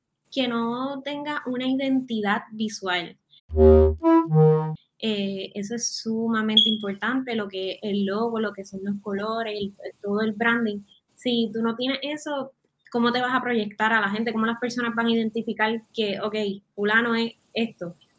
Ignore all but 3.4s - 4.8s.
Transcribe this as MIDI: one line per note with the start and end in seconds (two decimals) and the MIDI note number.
3.52 3.86 39
4.03 4.19 64
4.28 4.69 51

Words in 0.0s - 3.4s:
que no tenga una identidad visual.